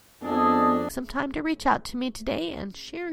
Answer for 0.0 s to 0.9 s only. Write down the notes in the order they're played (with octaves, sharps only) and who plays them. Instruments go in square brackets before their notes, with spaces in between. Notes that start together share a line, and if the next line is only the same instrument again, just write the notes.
[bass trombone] F2 [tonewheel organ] B3 [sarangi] D4 [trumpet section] G#4 A4 D#5